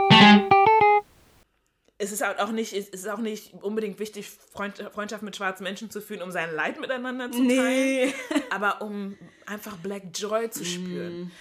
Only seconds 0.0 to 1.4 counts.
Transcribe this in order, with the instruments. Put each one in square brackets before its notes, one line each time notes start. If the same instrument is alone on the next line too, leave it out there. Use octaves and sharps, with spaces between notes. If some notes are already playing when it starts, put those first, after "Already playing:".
Already playing: [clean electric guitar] G4
[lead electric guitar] A3
G#3
[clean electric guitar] G4
A4
G#4